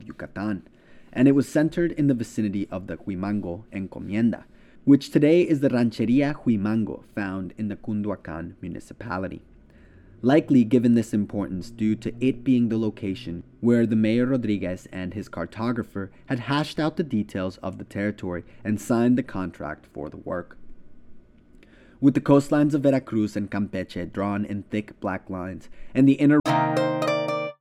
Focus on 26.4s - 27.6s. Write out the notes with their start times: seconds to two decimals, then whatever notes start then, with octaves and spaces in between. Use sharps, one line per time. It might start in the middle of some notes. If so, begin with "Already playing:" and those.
26.46 C3 D#3 A#3 D#4
26.77 C5
27.02 D#5
27.07 D5
27.28 D5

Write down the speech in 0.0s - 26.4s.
Yucatan, and it was centered in the vicinity of the Huimango Encomienda, which today is the Rancheria Huimango found in the Cunduacan municipality. Likely given this importance due to it being the location where the Mayor Rodriguez and his cartographer had hashed out the details of the territory and signed the contract for the work. With the coastlines of Veracruz and Campeche drawn in thick black lines, and the inner